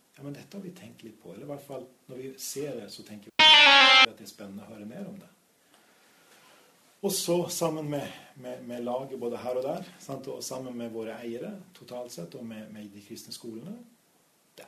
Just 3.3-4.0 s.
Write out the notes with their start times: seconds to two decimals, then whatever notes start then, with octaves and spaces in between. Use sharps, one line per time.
3.40 D#4
3.53 D4
3.66 C#4
3.81 C4